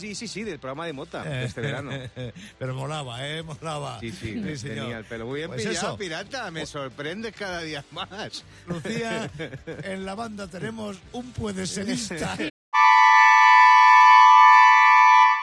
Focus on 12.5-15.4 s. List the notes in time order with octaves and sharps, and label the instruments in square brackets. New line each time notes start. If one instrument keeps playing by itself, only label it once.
[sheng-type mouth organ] A5 B5 C#6 D6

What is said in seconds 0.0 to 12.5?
sí, sí, sí, del programa de Mota de este verano. Pero molaba, ¿eh? Molaba. Sí, sí, señor. tenía el pelo muy bien Pues pillado, eso, pirata. Me sorprendes cada día más. Lucía, en la banda tenemos un puede serista.